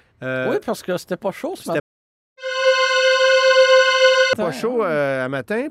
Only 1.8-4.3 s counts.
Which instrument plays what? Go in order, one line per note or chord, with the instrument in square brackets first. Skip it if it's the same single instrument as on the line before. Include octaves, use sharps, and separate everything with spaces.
[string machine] C5 F#6